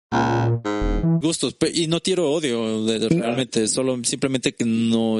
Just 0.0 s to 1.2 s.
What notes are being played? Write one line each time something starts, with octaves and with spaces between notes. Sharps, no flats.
C#2 A#2
G#2
E1
E3